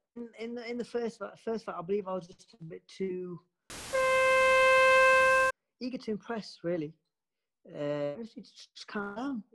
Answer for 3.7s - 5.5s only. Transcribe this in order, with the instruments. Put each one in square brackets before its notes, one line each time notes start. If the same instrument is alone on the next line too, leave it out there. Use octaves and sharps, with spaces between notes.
[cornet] C5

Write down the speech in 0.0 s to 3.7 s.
in, in the in the first fight, first fight. I believe I was just a bit too